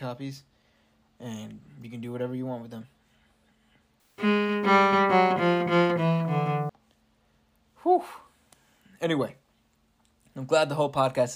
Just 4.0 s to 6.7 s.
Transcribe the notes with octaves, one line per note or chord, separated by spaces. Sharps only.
G#3
G3
F#3
F3
F3
E3
D3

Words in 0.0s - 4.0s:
copies. And you can do whatever you want with them.